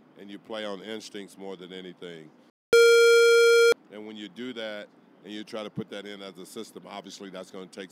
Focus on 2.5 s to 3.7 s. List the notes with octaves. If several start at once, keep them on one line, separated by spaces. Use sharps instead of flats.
A#4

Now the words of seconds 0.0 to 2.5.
and you play on instincts more than anything.